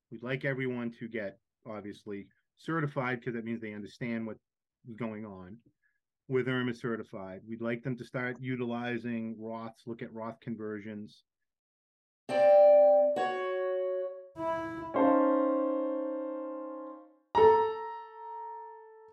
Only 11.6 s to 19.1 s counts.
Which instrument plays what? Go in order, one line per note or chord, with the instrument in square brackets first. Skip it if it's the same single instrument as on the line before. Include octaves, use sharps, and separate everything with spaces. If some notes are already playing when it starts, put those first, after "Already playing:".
[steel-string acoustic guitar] C4 D5 G5
F#4 C#5
[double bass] E4
[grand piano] C#4 D#4 C5 F5 A5
[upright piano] A4 A#5